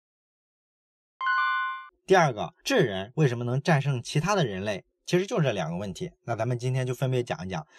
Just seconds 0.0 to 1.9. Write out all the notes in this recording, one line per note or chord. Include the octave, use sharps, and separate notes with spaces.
C6
F#6
C6
D6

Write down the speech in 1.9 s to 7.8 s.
第二个，智人为什么能战胜其他的人类？其实就这两个问题。那咱们今天就分别讲一讲。